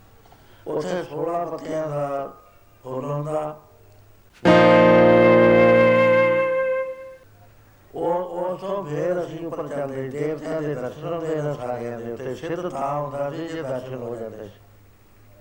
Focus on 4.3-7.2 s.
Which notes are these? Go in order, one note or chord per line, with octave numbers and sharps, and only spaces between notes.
A#2 F3 D#4 C5